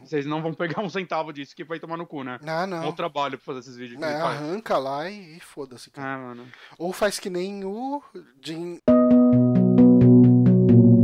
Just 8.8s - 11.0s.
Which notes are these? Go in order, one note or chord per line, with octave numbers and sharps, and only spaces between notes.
B3 D#5
B3
B2
F#3
B3
B2
B2
F#3
A#2